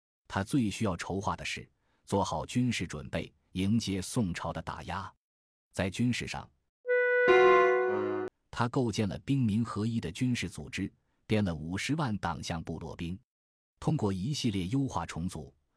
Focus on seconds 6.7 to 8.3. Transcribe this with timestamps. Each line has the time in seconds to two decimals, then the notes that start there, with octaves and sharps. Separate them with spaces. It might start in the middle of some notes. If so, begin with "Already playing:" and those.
6.87 B4
7.28 F4 F#4
7.89 G#2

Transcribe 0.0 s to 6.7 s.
他最需要筹划的是做好军事准备，迎接宋朝的打压。在军事上，